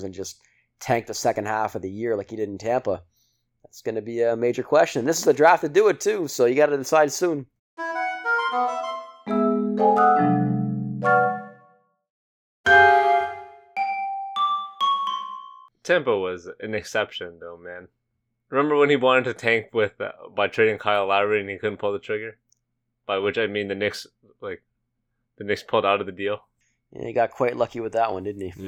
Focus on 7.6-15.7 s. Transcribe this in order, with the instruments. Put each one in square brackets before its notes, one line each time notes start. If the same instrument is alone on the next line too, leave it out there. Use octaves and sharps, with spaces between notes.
[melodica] E4
F#5
A#4
C6
B3
E5
C6
[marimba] G#3 B3 G#4 E5 E6
A4 C5 D#5 G5 G#5
F#5 D#6 E6 F#6
C3 F3 F#3 G#3 D4
B4 D5 F#5 C#6 F6 A6
[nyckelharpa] G4 G#4 [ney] F5 [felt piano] G6
[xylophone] G5
D6
C#6
C6